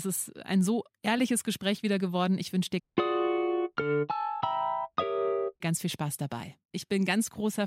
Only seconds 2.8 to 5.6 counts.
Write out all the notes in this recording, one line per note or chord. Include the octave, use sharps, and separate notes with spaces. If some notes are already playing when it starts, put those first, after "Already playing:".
F4 F#4 G#4 D5 D#6
D3 A4 F6
G#5 A5 E6
E5 G5 A#5 B5 E6
G4 A#4 C#5 E5 D#6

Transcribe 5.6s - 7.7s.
ganz viel Spaß dabei. Ich bin ganz großer